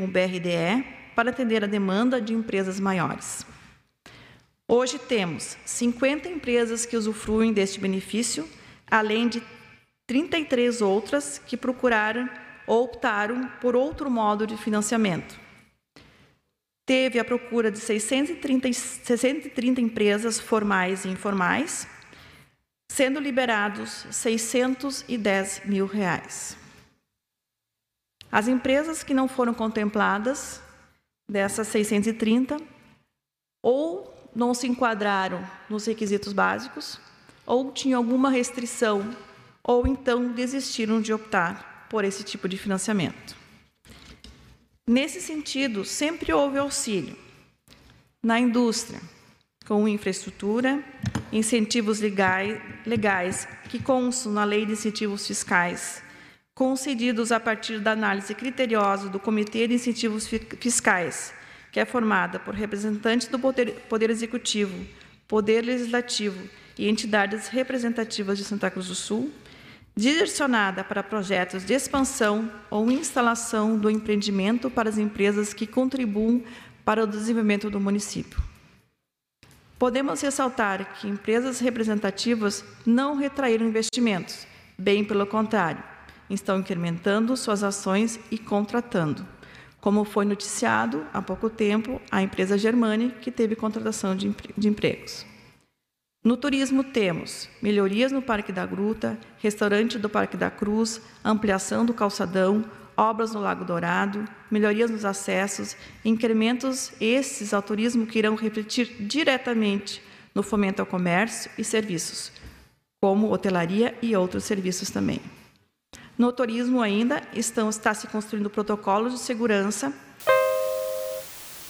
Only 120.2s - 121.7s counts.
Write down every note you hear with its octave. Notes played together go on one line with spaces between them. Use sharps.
C5 D#5